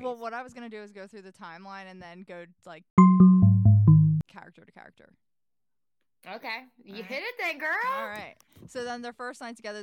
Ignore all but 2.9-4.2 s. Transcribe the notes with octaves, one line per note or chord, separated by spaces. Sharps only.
F#3 C6
F#3
G#2
G#2
D#3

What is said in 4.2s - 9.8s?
character to character Okay, you hit it then, girl. all right. So then their first night together.